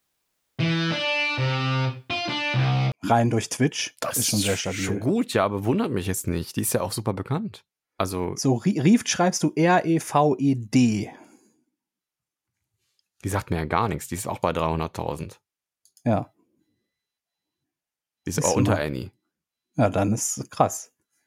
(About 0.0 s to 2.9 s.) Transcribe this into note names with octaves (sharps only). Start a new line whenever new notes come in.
E3
D4
C3
F4
D4
C2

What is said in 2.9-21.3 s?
Rein durch Twitch. Das ist schon sehr stabil. Schon gut, ja, aber wundert mich jetzt nicht. Die ist ja auch super bekannt. Also, So, Rieft schreibst du R-E-V-E-D. die sagt mir ja gar nichts. Die ist auch bei 300.000. Ja. Die ist Ist aber sie unter. Annie. Ja, dann ist krass.